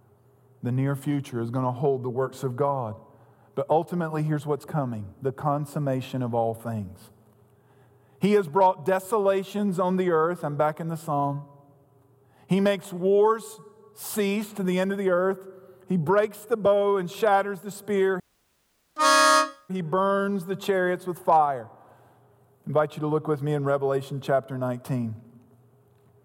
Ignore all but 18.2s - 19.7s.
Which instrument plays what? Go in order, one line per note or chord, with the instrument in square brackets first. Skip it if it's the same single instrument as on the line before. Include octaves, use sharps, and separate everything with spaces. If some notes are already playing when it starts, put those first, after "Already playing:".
[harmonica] C#4 D#4 D#5